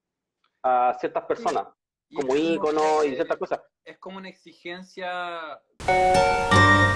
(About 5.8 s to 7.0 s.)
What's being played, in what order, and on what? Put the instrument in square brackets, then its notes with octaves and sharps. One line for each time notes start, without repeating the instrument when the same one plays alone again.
[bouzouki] F#3 [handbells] F#5
[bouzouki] A#4 [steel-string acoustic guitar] A5
[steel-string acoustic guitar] G2 G4 C5 [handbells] D6 [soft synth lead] A#6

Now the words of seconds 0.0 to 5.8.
a ciertas personas como ícono y ciertas cosas. Es como una exigencia